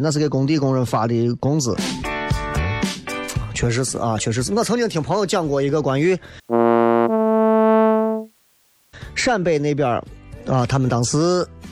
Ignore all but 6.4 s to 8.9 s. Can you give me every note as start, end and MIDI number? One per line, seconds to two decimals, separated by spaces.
6.50 7.04 46
7.09 8.20 57